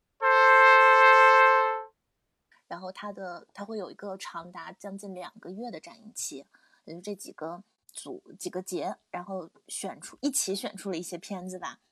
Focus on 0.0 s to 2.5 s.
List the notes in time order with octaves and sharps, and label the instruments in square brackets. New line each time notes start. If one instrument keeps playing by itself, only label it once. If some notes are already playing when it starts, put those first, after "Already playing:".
[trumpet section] A4 C5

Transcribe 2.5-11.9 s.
然后它的它会有一个长达将近两个月的展映期，也就这几个组几个节，然后选出一起选出了一些片子吧。